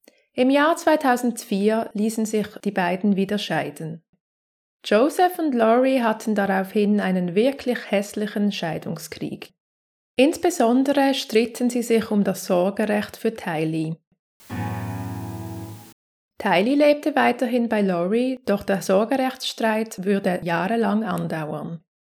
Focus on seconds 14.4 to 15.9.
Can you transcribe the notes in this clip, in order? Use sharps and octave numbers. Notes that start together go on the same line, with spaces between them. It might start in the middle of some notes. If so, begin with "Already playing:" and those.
F#2 A2 E3 A3 B3 C#4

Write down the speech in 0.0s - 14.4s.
Im Jahr 2004 ließen sich die beiden wieder scheiden. Joseph und Laurie hatten daraufhin einen wirklich hässlichen Scheidungskrieg. Insbesondere stritten sie sich um das Sorgerecht für Tylee.